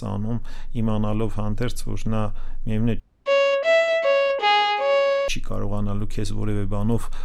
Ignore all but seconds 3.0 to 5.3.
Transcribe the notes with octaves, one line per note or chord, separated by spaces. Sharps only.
C#5
E5
C#5
G#4
C#5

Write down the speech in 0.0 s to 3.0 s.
անում, իմանալով հանդերձ, որ նա միևնույն է